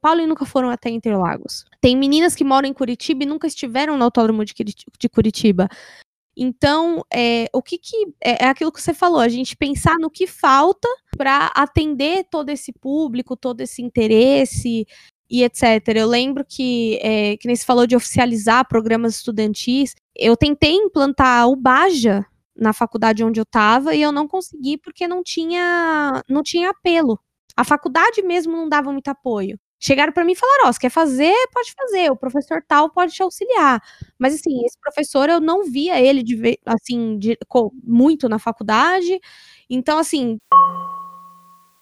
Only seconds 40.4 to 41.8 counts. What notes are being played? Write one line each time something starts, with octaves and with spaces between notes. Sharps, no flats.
C#6